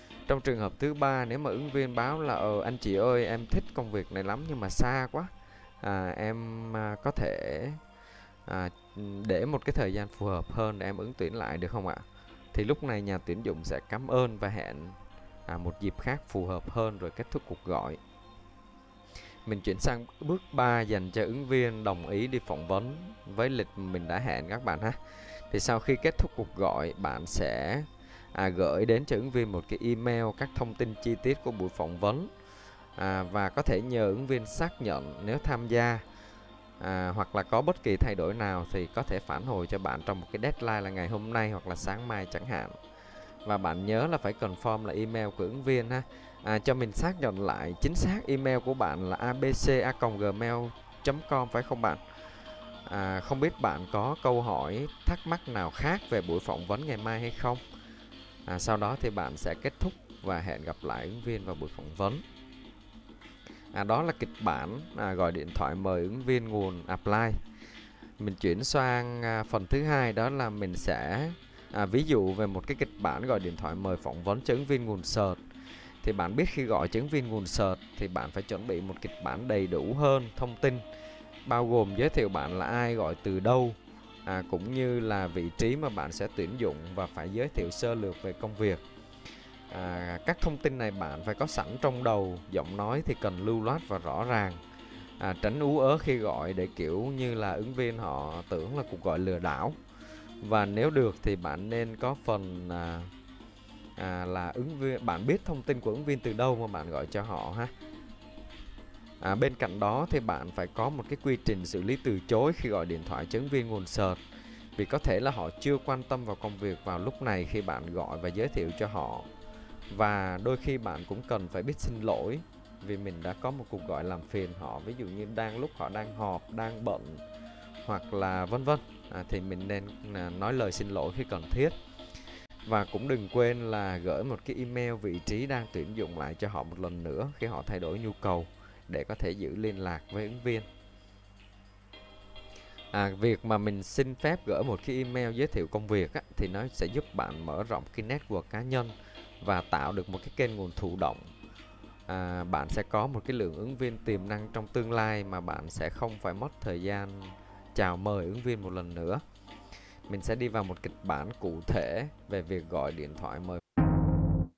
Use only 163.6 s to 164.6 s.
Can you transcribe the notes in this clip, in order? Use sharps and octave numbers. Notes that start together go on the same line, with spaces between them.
G1 F2 D#3 C4